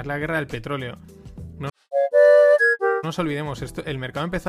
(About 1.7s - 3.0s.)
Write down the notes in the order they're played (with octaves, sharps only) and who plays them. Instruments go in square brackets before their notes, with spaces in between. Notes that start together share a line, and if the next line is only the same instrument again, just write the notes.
[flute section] C#5 F5
B4 D5
A#4 G#6
G4 A#4